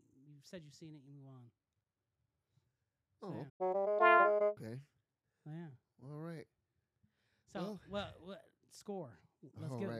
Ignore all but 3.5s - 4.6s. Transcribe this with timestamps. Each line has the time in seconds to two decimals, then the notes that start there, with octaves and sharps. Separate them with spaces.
3.60 F#3
3.74 G3
3.86 G#3
4.00 A3 F4
4.19 G3
4.24 G#3
4.40 G#3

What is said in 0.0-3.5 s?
you've said you've seen it, you move on. Oh, So, yeah.